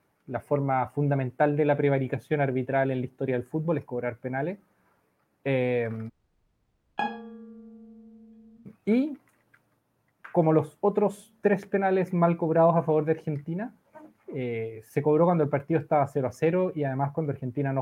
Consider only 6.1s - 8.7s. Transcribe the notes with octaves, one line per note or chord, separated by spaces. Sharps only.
A3 A#3 G#5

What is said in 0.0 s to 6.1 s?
la forma fundamental de la prevaricación arbitral en la historia del fútbol, es cobrar penales. Eh,